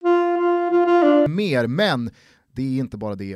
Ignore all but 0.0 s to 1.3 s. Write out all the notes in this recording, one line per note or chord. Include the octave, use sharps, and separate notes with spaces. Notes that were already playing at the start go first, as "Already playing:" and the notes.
F4
F4
F4
F4
D4